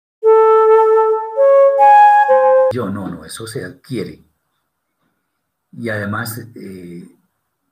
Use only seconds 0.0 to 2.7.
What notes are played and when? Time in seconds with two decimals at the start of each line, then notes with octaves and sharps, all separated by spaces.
0.23 A4
1.37 C#5
1.79 G#5
2.29 C5